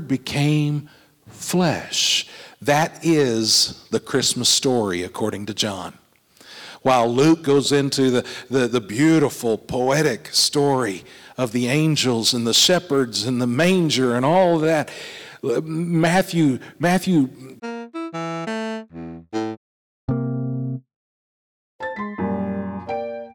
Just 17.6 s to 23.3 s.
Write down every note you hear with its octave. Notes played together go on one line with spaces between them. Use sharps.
A#3
E4
E3
A3
E2
A2
C3 A#3
C5 A5 A6
G#3 C6 B6
F#2 A#2 G3
A#3 D5 G5 D7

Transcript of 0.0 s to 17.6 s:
became flesh. That is the Christmas story, according to John. While Luke goes into the, the, the, beautiful, poetic story of the angels and the shepherds and the manger and all that, Matthew, Matthew